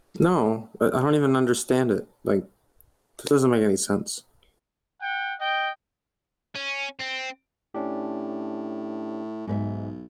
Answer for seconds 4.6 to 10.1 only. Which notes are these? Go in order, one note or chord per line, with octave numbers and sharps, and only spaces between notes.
F#5 G5
D#5 G5
C#4
C4
A2 C#4 D4 G4
B1 G#2 B4 E5